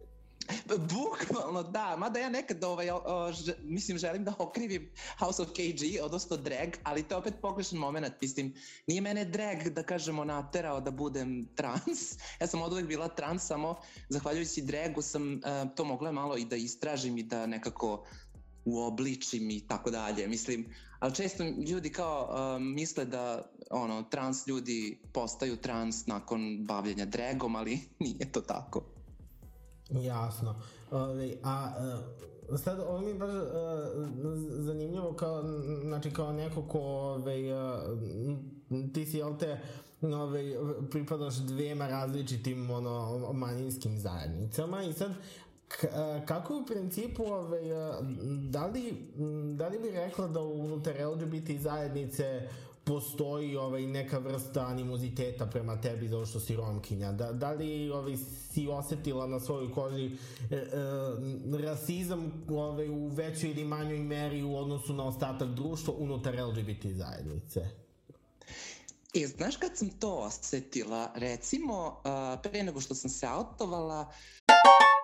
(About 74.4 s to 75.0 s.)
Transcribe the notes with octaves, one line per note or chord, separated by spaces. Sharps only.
F5 A5
C#5 G5 A#5
A5 C#6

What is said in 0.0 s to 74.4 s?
Bukvalno, da. Mada ja nekad, ovaj, o, ž, mislim, želim da okrivim House of KG, odnosno drag, ali to je opet pogrešan moment. Mislim, nije mene drag, da kažemo, naterao da budem trans. Ja sam od uvek bila trans, samo zahvaljujući dragu sam uh, to mogla malo i da istražim i da nekako uobličim i tako dalje. Mislim, ali često ljudi kao um, misle da ono, trans ljudi postaju trans nakon bavljenja dragom, ali nije to tako. Jasno. Ove, a uh, sad ovo mi je baš uh, zanimljivo kao, znači kao neko ko ove, uh, ti si jel te ove, pripadaš dvema različitim ono, manjinskim zajednicama i sad K, kako u principu, ove, da, li, da li bi rekla da unutar LGBT zajednice postoji ovaj, neka vrsta animoziteta prema tebi zato što si romkinja? Da, da li ovaj, si osetila na svojoj koži e, e, rasizam ovaj, u većoj ili manjoj meri u odnosu na ostatak društva unutar LGBT zajednice? E, znaš kad sam to osetila, recimo, uh, pre nego što sam se autovala,